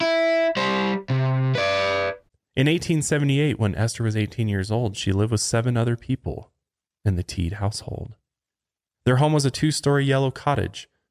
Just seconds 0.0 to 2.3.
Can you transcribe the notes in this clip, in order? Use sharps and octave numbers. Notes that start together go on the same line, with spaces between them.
E4
G3 C5
C3
B4 D5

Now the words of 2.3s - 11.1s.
In 1878, when Esther was 18 years old, she lived with seven other people in the Teed household. Their home was a two story yellow cottage